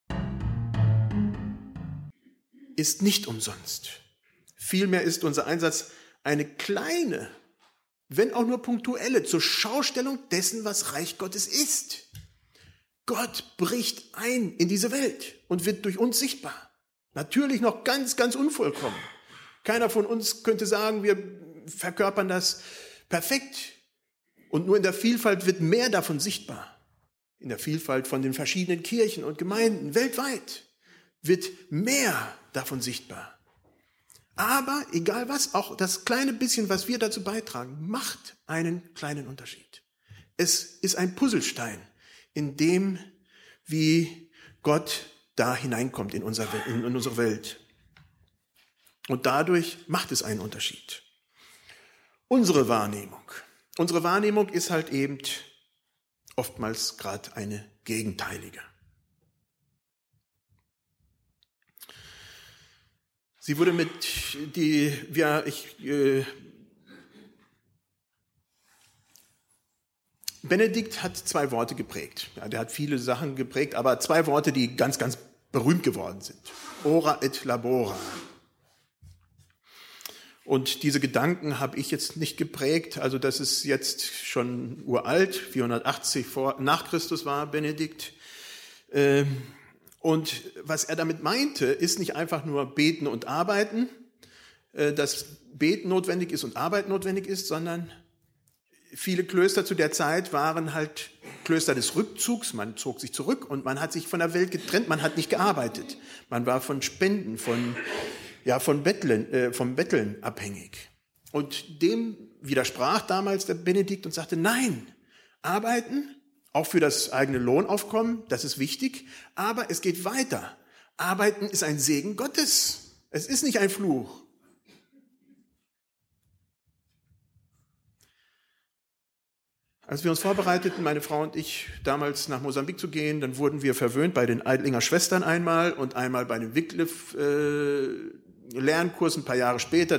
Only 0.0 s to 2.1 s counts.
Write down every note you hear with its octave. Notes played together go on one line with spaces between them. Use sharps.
C2
A#2
A2
G#3
C4
D3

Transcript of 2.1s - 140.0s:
ist nicht umsonst. Vielmehr ist unser Einsatz eine kleine, wenn auch nur punktuelle, zur Schaustellung dessen, was Reich Gottes ist. Gott bricht ein in diese Welt und wird durch uns sichtbar. Natürlich noch ganz, ganz unvollkommen. Keiner von uns könnte sagen, wir verkörpern das perfekt. Und nur in der Vielfalt wird mehr davon sichtbar. In der Vielfalt von den verschiedenen Kirchen und Gemeinden weltweit wird mehr davon sichtbar. Aber egal was, auch das kleine bisschen, was wir dazu beitragen, macht einen kleinen Unterschied. Es ist ein Puzzlestein in dem, wie Gott da hineinkommt in, unser, in unsere Welt. Und dadurch macht es einen Unterschied. Unsere Wahrnehmung. Unsere Wahrnehmung ist halt eben oftmals gerade eine gegenteilige. Sie wurde mit die, ja, ich äh, Benedikt hat zwei Worte geprägt. Ja, der hat viele Sachen geprägt, aber zwei Worte, die ganz, ganz berühmt geworden sind. Ora et labora. Und diese Gedanken habe ich jetzt nicht geprägt. Also das ist jetzt schon uralt, 480 vor, nach Christus war Benedikt. Ähm, und was er damit meinte, ist nicht einfach nur beten und arbeiten, äh, dass Beten notwendig ist und Arbeit notwendig ist, sondern viele Klöster zu der Zeit waren halt Klöster des Rückzugs. Man zog sich zurück und man hat sich von der Welt getrennt. Man hat nicht gearbeitet. Man war von Spenden, von, ja, von Betteln, äh, vom Betteln abhängig. Und dem widersprach damals der Benedikt und sagte, nein, arbeiten, auch für das eigene Lohnaufkommen, das ist wichtig, aber es geht weiter. Arbeiten ist ein Segen Gottes. Es ist nicht ein Fluch. Als wir uns vorbereiteten, meine Frau und ich, damals nach Mosambik zu gehen, dann wurden wir verwöhnt bei den Eidlinger Schwestern einmal und einmal bei dem Wycliffe äh, Lernkurs ein paar Jahre später.